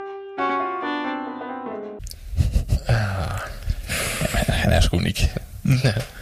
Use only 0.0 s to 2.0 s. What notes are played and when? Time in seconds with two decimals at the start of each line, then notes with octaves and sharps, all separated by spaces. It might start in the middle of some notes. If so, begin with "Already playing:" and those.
Already playing: G4
0.38 C#4 F#4
0.60 F4
0.82 B3 D4
1.04 C4
1.27 B3
1.41 B3
1.49 C4
1.66 A3
1.71 G#3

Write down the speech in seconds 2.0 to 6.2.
Jamen, han er sgu unik.